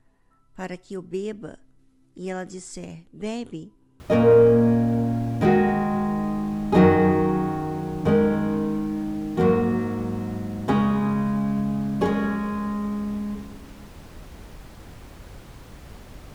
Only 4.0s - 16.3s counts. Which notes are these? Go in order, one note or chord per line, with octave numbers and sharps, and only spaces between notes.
A#2 A#3 C#4 A#4 D#5
D#3 G#3 D#4 F#4
F#2 D#3 F#3 D#4 G#4
D#3 G#3 C#4
G#2 F#3 A#3 F#4
C#3 G#3 C#4 G#4
G#3 C#4 G#4 C#5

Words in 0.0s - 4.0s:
para que eu beba, e ela disser, bebe,